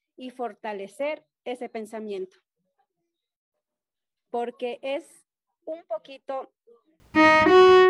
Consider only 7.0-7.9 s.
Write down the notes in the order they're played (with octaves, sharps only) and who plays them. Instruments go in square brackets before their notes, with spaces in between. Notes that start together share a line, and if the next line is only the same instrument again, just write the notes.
[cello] D#4
F#4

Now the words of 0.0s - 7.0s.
y fortalecer ese pensamiento? Porque es un poquito